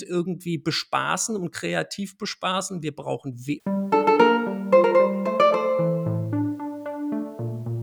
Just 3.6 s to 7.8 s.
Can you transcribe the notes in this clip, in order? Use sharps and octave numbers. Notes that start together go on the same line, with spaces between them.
G3
D4 A4
A4
A#3 A#4
G3
F4 C5
A#4
C5
G3
A3 C5
D5
A4 C5
E3
A2
D4
D4
D4
A3
A#2
A#2